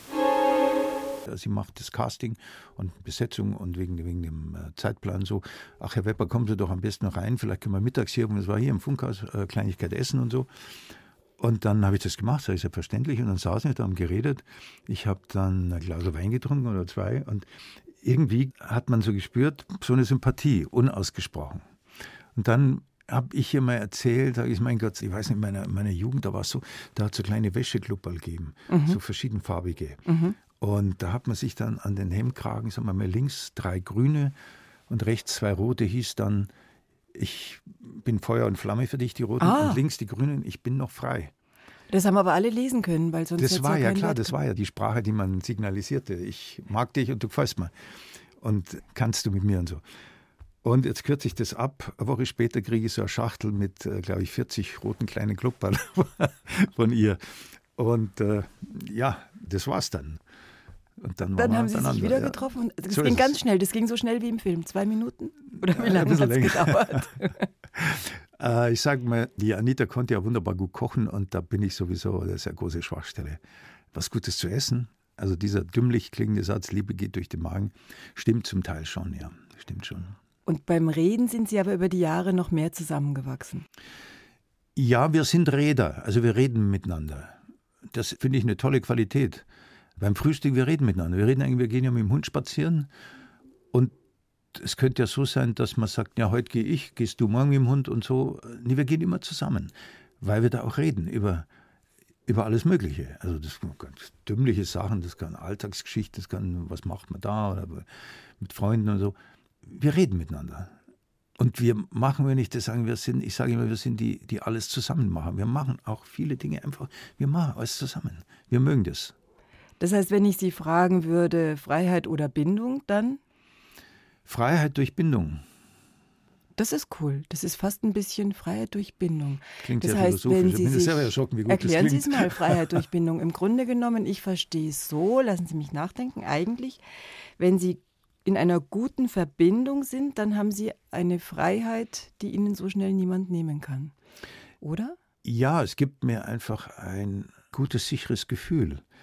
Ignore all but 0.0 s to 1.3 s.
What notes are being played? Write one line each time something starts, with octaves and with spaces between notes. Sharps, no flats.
C#4 D#4 G#4 A4 C5 C#5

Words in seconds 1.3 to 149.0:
Sie macht das Casting und Besetzung und wegen, wegen dem äh, Zeitplan so. Ach, Herr Wepper, kommen Sie doch am besten rein. Vielleicht können wir mittags hier, und es war hier im Funkhaus, äh, Kleinigkeit essen und so. Und dann habe ich das gemacht, das ist selbstverständlich. Und dann saßen wir da, haben geredet. Ich habe dann ein Glas Wein getrunken oder zwei. Und irgendwie hat man so gespürt, so eine Sympathie, unausgesprochen. Und dann habe ich ihr mal erzählt, sage ich, mein Gott, ich weiß nicht, in meiner, Jugend, da war es so, da hat es so kleine Wäscheklupperl gegeben, mhm. so verschiedenfarbige. Mhm. Und da hat man sich dann an den Hemdkragen, sagen wir mal, links drei grüne und rechts zwei rote, hieß dann, ich bin Feuer und Flamme für dich, die roten, ah. und links die grünen, ich bin noch frei. Das haben aber alle lesen können, weil sonst. Das war ja klar, Wert das war ja die Sprache, die man signalisierte. Ich mag dich und du gefällst mir. Und kannst du mit mir und so. Und jetzt kürze ich das ab. Eine Woche später kriege ich so eine Schachtel mit, äh, glaube ich, 40 roten kleinen Klubberl von ihr. Und äh, ja, das war's dann. Und dann, dann haben Sie sich wieder ja. getroffen. Das so ging ganz schnell. Das ging so schnell wie im Film. Zwei Minuten? Oder wie lange hat es gedauert? äh, ich sage mal, die Anita konnte ja wunderbar gut kochen und da bin ich sowieso, das ist eine große Schwachstelle. Was Gutes zu essen, Also dieser dümmlich klingende Satz, Liebe geht durch den Magen, stimmt zum Teil schon, ja, stimmt schon. Und beim Reden sind Sie aber über die Jahre noch mehr zusammengewachsen. Ja, wir sind Räder, also wir reden miteinander. Das finde ich eine tolle Qualität. Beim Frühstück, wir reden miteinander. Wir reden eigentlich, wir gehen ja mit dem Hund spazieren und es könnte ja so sein, dass man sagt, ja, heute gehe ich, gehst du morgen mit dem Hund und so. Nee, wir gehen immer zusammen, weil wir da auch reden über, über alles Mögliche. Also das sind ganz dümmliche Sachen, das kann Alltagsgeschichte, das kann, was macht man da oder mit Freunden und so. Wir reden miteinander. Und wir machen, wenn ich das sage, wir sind, ich sage immer, wir sind die, die alles zusammen machen. Wir machen auch viele Dinge einfach, wir machen alles zusammen. Wir mögen das. Das heißt, wenn ich Sie fragen würde, Freiheit oder Bindung, dann? Freiheit durch Bindung. Das ist cool. Das ist fast ein bisschen Freiheit durch Bindung. Klingt das sehr heißt, philosophisch. wenn Ich Sie bin sich, selber erschrocken, wie gut erklären das Sie klingt. es mal, Freiheit durch Bindung. Im Grunde genommen, ich verstehe es so, lassen Sie mich nachdenken, eigentlich, wenn Sie in einer guten Verbindung sind, dann haben Sie eine Freiheit, die Ihnen so schnell niemand nehmen kann. Oder? Ja, es gibt mir einfach ein gutes, sicheres Gefühl.